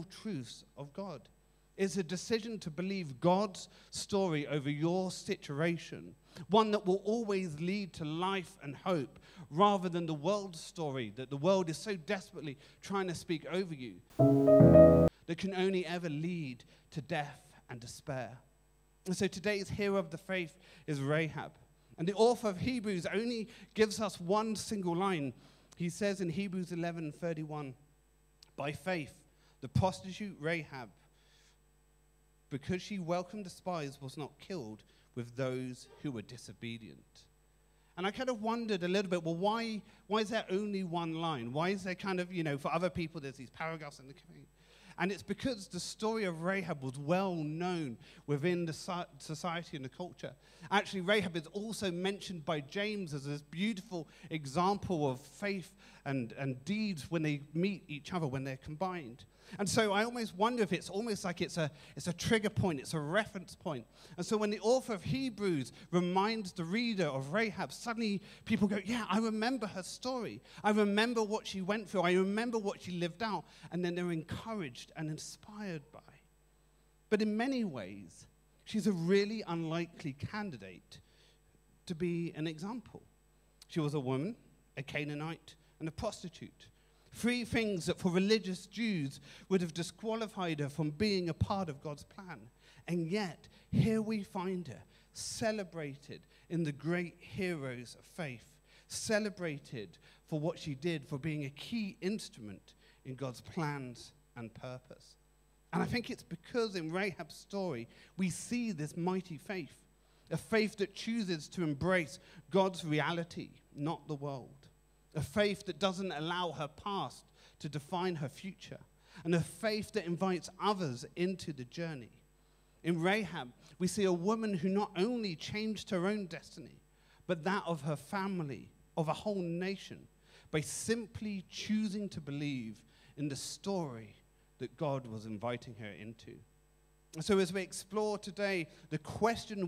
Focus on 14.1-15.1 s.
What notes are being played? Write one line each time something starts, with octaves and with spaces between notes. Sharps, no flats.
C#3 E5
D#5
E2
D#5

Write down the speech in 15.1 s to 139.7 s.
that can only ever lead to death and despair. And so today's hero of the faith is Rahab. And the author of Hebrews only gives us one single line. He says in Hebrews 11:31, by faith, the prostitute Rahab because she welcomed the spies, was not killed with those who were disobedient. And I kind of wondered a little bit, well, why, why is there only one line? Why is there kind of, you know, for other people, there's these paragraphs in the community? And it's because the story of Rahab was well known within the society and the culture. Actually, Rahab is also mentioned by James as this beautiful example of faith and, and deeds when they meet each other, when they're combined. And so I almost wonder if it's almost like it's a, it's a trigger point, it's a reference point. And so when the author of Hebrews reminds the reader of Rahab, suddenly people go, Yeah, I remember her story. I remember what she went through. I remember what she lived out. And then they're encouraged and inspired by. But in many ways, she's a really unlikely candidate to be an example. She was a woman, a Canaanite, and a prostitute. Three things that for religious Jews would have disqualified her from being a part of God's plan. And yet, here we find her celebrated in the great heroes of faith, celebrated for what she did, for being a key instrument in God's plans and purpose. And I think it's because in Rahab's story, we see this mighty faith, a faith that chooses to embrace God's reality, not the world a faith that doesn't allow her past to define her future, and a faith that invites others into the journey. In Rahab, we see a woman who not only changed her own destiny, but that of her family, of a whole nation, by simply choosing to believe in the story that God was inviting her into. So, as we explore today, the question